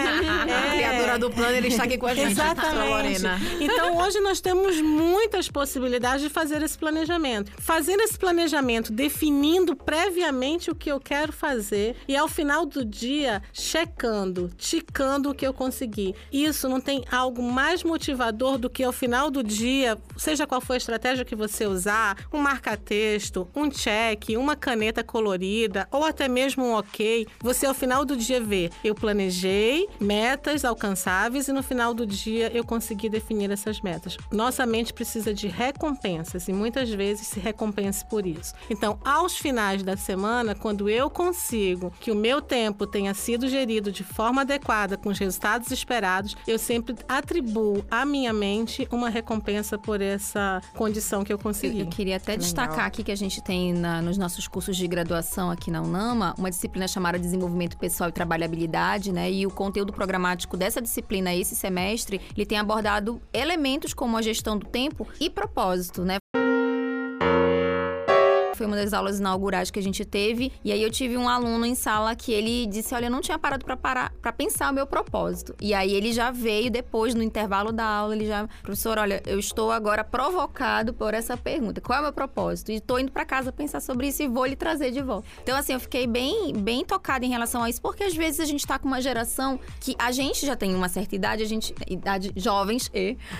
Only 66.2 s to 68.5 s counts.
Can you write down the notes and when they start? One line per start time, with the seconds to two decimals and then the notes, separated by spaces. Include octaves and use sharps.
66.34 C4 A#4
67.21 F2 A#4 C#5
68.08 G4 B4 C#5 D#5 E5 F#5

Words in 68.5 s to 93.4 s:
Foi uma das aulas inaugurais que a gente teve. E aí eu tive um aluno em sala que ele disse: "Olha, eu não tinha parado para parar para pensar o meu propósito". E aí ele já veio depois no intervalo da aula, ele já, professor, olha, eu estou agora provocado por essa pergunta. Qual é o meu propósito? E tô indo para casa pensar sobre isso e vou lhe trazer de volta. Então assim, eu fiquei bem bem tocada em relação a isso, porque às vezes a gente tá com uma geração que a gente já tem uma certa idade, a gente idade jovens e